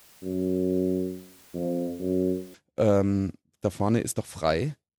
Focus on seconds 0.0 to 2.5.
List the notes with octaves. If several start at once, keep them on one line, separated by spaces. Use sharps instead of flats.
F#2
F2
F#2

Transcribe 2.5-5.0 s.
Ähm, da vorne ist doch frei.